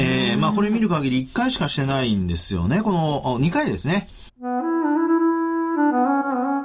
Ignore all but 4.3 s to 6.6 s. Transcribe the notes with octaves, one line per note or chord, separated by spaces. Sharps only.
B3
E4
D4
E4
E4
E4
D4
B3
C#4
C#4
B3
C#4